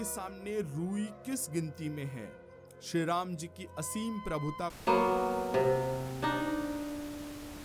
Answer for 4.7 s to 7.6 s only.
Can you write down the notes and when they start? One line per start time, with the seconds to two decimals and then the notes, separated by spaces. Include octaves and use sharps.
4.87 F#3 A#3 B3
5.54 C3
6.22 D4 D#4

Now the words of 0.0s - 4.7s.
सामने रूई किस गिनती में है? श्री राम जी की असीम प्रभुता